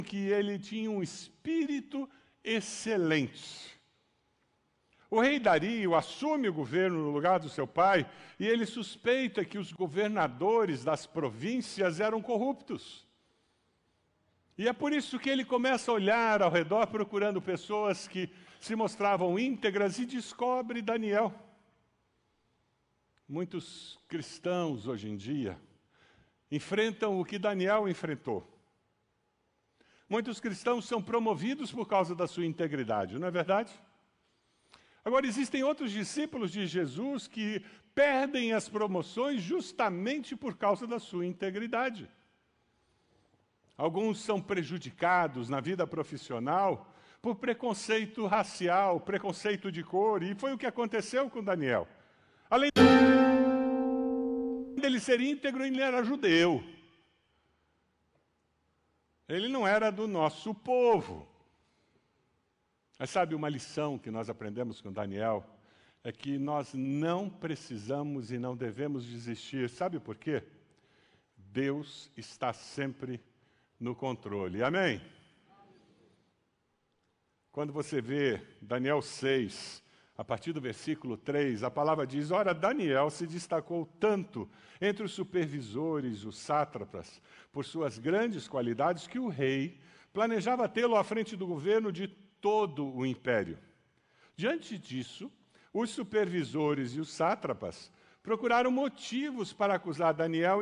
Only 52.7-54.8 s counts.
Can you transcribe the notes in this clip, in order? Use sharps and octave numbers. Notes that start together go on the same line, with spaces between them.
B3 C4 A#4 G5 A5